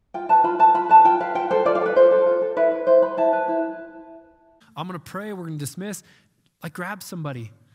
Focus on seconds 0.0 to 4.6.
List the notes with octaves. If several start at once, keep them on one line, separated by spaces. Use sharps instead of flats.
F4 G5
B4 A5
F4 B5
B4 A5
F4 B5
B4 A5
F4 G5
B4 F5
F4 G5
A4 C5
F4 D5
F5
A4 B4
F4 C5
A4
F4
A4
E4 B4
B4
E4 C5
B4 B5
E4 A5
B4
E4